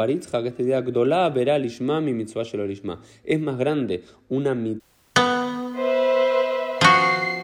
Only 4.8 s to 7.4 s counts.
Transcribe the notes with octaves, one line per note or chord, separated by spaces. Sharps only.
B3
B4 C5 E5
F3 F#4 C7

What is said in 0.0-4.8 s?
Baritzha que este día verá lishma mi mitzvah Es más grande una,